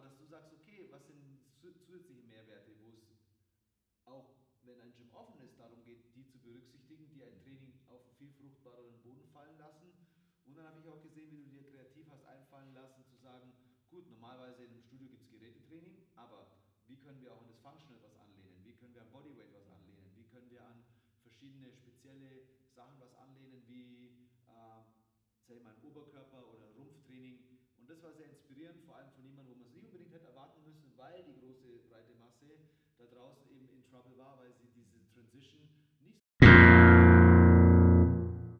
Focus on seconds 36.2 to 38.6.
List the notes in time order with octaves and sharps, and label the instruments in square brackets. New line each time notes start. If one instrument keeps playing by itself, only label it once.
[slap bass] F2 A#2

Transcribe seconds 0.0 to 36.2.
dass du sagst, okay, was sind zu- zusätzliche Mehrwerte, wo es auch, wenn ein Gym offen ist, darum geht, die zu berücksichtigen, die ein Training auf einen viel fruchtbareren Boden fallen lassen. Und dann habe ich auch gesehen, wie du dir kreativ hast einfallen lassen, zu sagen, gut, normalerweise einem Studio gibt es Gerätetraining, aber wie können wir auch an das Functional was anlehnen, wie können wir an Bodyweight was anlehnen, wie können wir an verschiedene spezielle Sachen was anlehnen, wie äh, ich mal, ein Oberkörper- oder Rumpftraining. Und das war sehr inspirierend, vor allem von jemandem, wo man es nicht unbedingt hätte erwarten müssen, weil die große breite Masse da draußen eben in Trouble war, weil sie diese Transition nicht